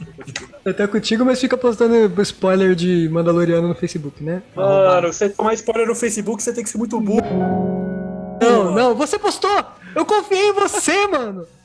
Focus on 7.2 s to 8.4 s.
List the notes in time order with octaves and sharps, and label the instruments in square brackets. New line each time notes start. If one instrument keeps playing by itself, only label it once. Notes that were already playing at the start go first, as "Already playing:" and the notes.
Already playing: [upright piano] C#2 F5
F#3
F#5
C#2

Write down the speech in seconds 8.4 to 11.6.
Não, mano. não, você postou! Eu confiei em você, mano!